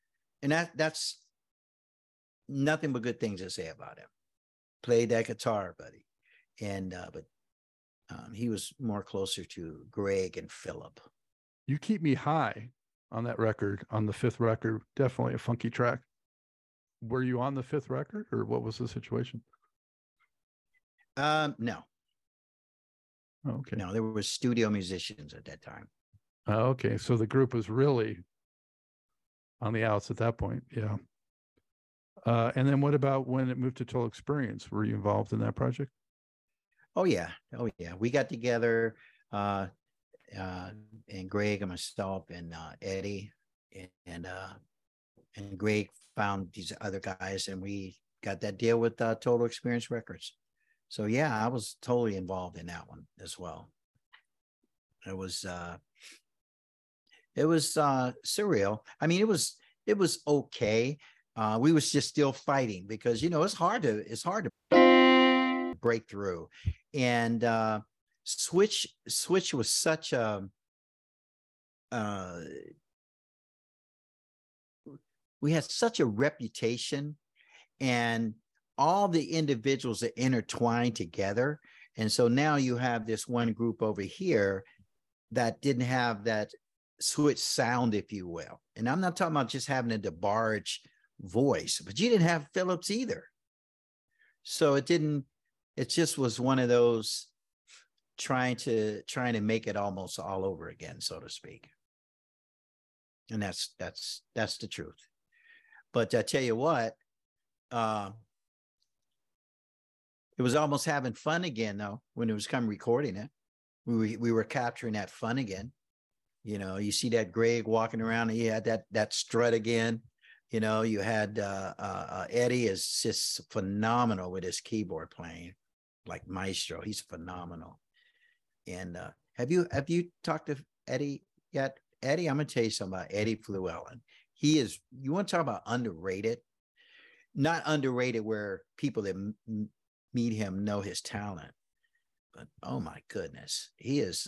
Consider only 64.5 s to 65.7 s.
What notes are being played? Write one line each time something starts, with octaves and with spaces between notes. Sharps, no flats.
C4 D#4 F4 C5 B6